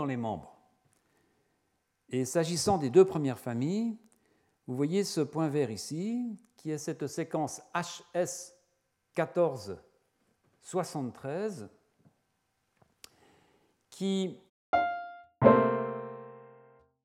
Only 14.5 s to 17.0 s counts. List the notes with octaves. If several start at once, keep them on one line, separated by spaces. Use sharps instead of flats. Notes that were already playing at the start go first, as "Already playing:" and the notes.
F5
C3 A3 A#3 C4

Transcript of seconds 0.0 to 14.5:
les membres? Et s'agissant des deux premières familles, vous voyez ce point vert ici, qui est cette séquence HS1473, qui